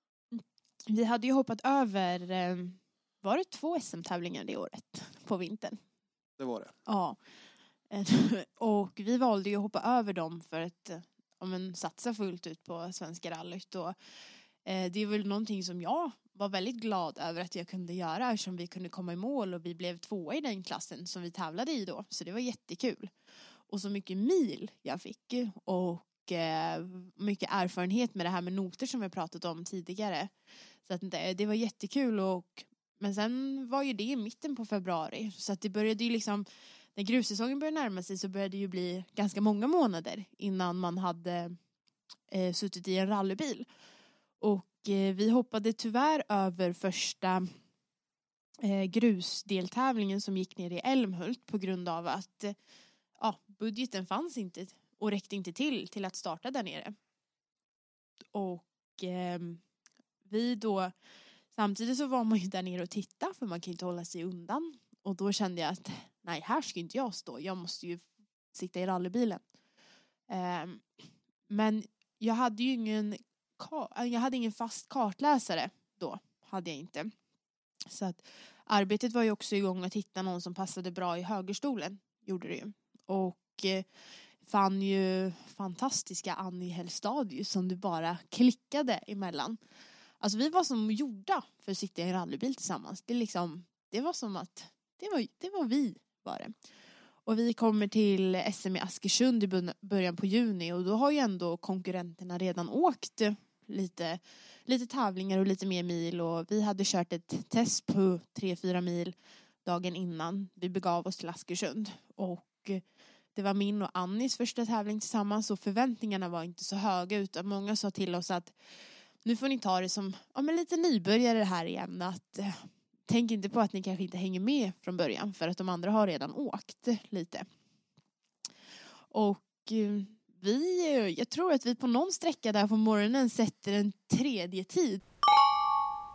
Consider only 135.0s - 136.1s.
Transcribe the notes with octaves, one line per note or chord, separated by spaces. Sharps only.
G#5 A5 C#6 D6